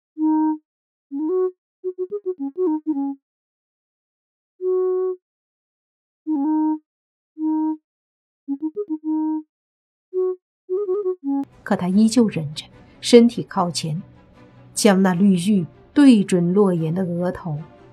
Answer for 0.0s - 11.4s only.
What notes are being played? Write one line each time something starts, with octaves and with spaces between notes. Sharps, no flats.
D#4
C#4
D#4
F#4
F#4
F#4
G#4
F#4
C#4
F#4
D#4
D#4
C#4
F#4
D#4
C#4
D#4
D#4
C#4
D#4
G#4
D#4
D#4
F#4
F#4
G#4
F#4
G#4
F#4
C#4